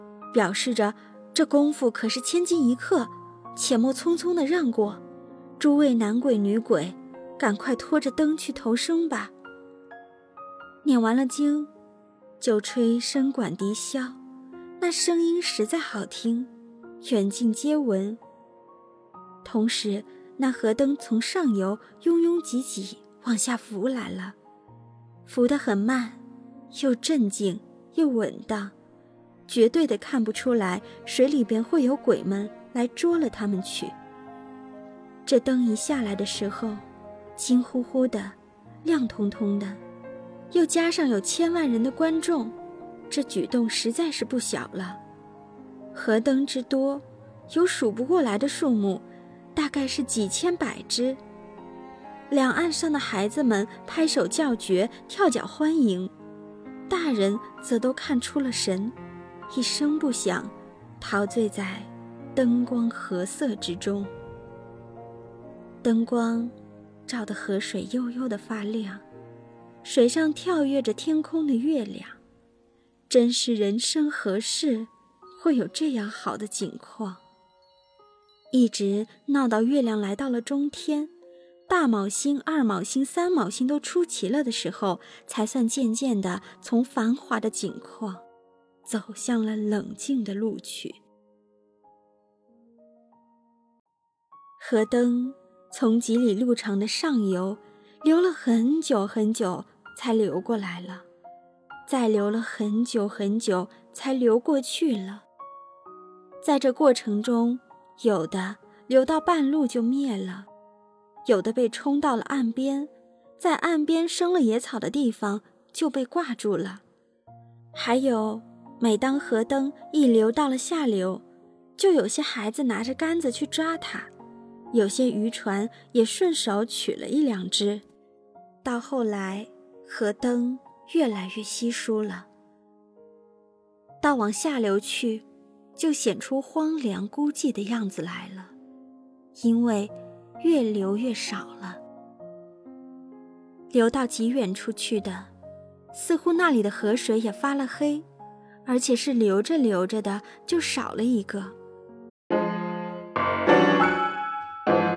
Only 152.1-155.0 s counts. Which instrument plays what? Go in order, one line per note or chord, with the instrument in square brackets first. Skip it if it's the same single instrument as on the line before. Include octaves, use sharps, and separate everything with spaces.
[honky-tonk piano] F3 G#3
F#1
E3 F3 G3 C#4 D4 F#4
G#5 E6 F#6 C#7
G#2 E3 F3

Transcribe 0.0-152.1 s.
表示着这功夫可是千金一刻。且莫匆匆的让过，诸位男鬼女鬼，赶快拖着灯去投生吧。念完了经，就吹笙管笛箫，那声音实在好听，远近皆闻。同时，那河灯从上游拥拥挤挤往下浮来了，浮得很慢，又镇静又稳当，绝对的看不出来水里边会有鬼们。来捉了他们去。这灯一下来的时候，金乎乎的，亮通通的，又加上有千万人的观众，这举动实在是不小了。河灯之多，有数不过来的数目，大概是几千百只。两岸上的孩子们拍手叫绝，跳脚欢迎；大人则都看出了神，一声不响，陶醉在灯光和色之中。灯光照得河水悠悠的发亮。水上跳跃着天空的月亮，真是人生何事会有这样好的景况？一直闹到月亮来到了中天，大卯星、二卯星、三卯星都出齐了的时候，才算渐渐的从繁华的景况走向了冷静的路去。河灯从几里路长的上游。流了很久很久，才流过来了；再流了很久很久，才流过去了。在这过程中，有的流到半路就灭了，有的被冲到了岸边，在岸边生了野草的地方就被挂住了。还有，每当河灯一流到了下流，就有些孩子拿着杆子去抓它，有些渔船也顺手取了一两只。到后来，河灯越来越稀疏了。到往下流去，就显出荒凉孤寂的样子来了，因为越流越少了。流到极远处去的，似乎那里的河水也发了黑，而且是流着流着的就少了一个。